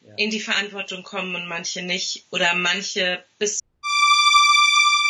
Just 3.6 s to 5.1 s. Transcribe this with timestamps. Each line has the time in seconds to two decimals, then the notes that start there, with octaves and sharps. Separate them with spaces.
3.82 D6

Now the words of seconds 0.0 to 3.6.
ja. in die Verantwortung kommen und manche nicht. Oder manche bis